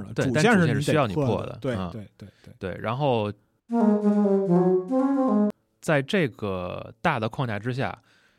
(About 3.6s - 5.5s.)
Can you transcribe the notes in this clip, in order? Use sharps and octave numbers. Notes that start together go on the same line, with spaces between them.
A#3
G#3
G#3
G#3
G3
F3
F#3
C4
C#4
C4
G#3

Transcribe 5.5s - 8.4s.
在这个大的框架之下，